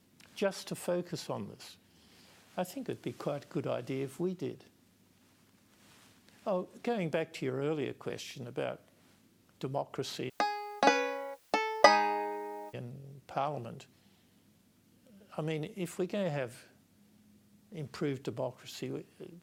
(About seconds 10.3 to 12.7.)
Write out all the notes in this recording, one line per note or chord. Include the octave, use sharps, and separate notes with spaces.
G#4
C#4 B4
A4
G#3 D#4 G#4 B5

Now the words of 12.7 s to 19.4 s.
and parliament, I mean, if we're going to have improved democracy,